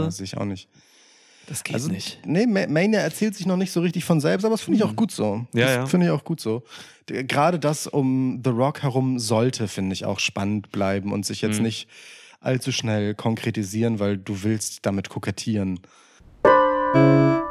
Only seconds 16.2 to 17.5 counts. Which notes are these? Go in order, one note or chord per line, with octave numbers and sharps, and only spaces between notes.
D4 C5 B5
C#3 E4